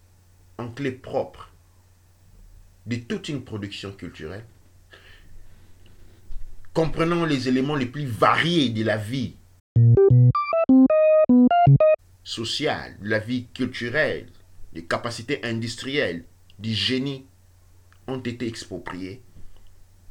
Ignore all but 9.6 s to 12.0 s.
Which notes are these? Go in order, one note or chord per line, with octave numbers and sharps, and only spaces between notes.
A#2
G4
B2
D6
E5
C4
D#5
B3
F5
C#3
D#5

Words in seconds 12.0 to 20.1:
sociale, de la vie culturelle, des capacités industrielles, du génie ont été expropriés